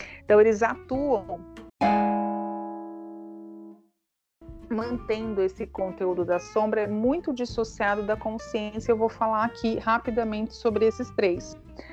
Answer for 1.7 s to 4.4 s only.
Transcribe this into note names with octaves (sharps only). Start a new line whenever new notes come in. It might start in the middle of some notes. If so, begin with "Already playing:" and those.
G#3 E4 D5 F5 F#5 G#5